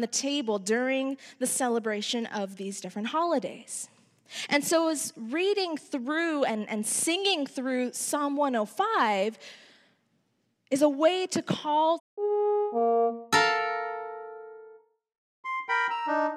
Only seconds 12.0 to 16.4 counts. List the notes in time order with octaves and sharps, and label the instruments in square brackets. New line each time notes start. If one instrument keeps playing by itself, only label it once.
[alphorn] G#4
A#3
[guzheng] A4 A#4 F5
[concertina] C6
A#4 G5 B5
A#5 E6
D4 D#4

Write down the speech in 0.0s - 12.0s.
the table during the celebration of these different holidays. And so, as reading through and, and singing through Psalm 105 is a way to call